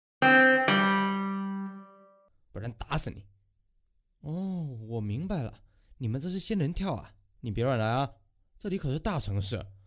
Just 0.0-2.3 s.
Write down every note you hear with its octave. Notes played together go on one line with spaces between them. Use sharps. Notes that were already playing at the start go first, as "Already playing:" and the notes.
C4
G3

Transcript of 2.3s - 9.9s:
不然打死你！哦，我明白了，你们这是仙人跳啊！你别乱来啊，这里可是大城市。